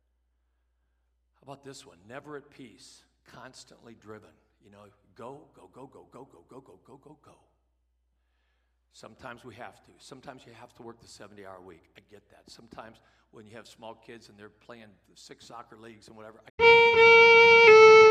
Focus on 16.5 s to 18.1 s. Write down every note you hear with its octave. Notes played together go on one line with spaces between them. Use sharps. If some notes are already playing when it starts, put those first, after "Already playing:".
A#4
A#4
A4